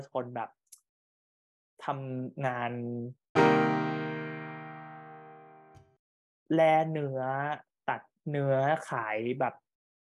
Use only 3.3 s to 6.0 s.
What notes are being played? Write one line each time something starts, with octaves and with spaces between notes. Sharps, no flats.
C3 D#3 G3 A#3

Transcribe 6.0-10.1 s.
แล่เนื้อตัดเนื้อขายแบบ